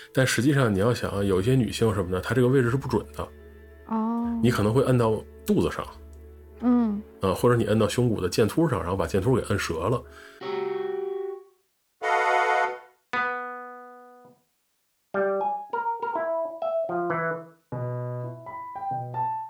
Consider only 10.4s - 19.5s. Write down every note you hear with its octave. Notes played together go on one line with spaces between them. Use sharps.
F#4 G4 C#5
F#4 A4 B4 D#5 F5 F#5
B3
G3
G#5
A#4
A#4
E4
E5
F3
E3
B2
E4
B5
G5
B2
A5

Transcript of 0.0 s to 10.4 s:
但实际上你要想，有一些女性什么的，她这个位置是不准的。哦。你可能会摁到肚子上。嗯。呃，或者你摁到胸骨的剑突上，然后把剑突给摁折了。